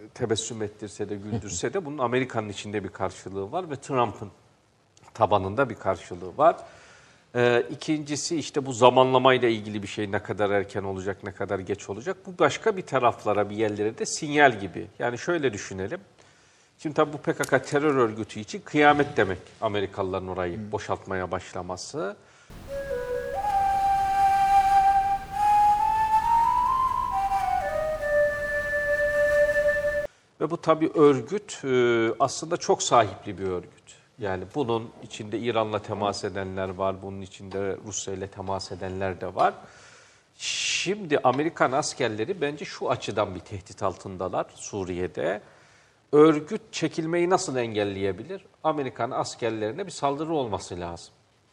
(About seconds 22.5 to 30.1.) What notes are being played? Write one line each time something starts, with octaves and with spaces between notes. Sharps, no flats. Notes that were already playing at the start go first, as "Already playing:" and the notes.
C#5
B4
C#5
G5
G#5
G5
G#5
A5
A5
A#5
B5
C6
B5
G5
G5
F#5
D5
D#5
D5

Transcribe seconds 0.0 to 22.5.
tebessüm ettirse de güldürse de bunun Amerika'nın içinde bir karşılığı var ve Trump'ın tabanında bir karşılığı var. Ee, ikincisi işte bu zamanlamayla ilgili bir şey ne kadar erken olacak, ne kadar geç olacak. Bu başka bir taraflara, bir yerlere de sinyal gibi. Yani şöyle düşünelim. Şimdi tabii bu PKK terör örgütü için kıyamet demek Amerikalıların orayı boşaltmaya başlaması.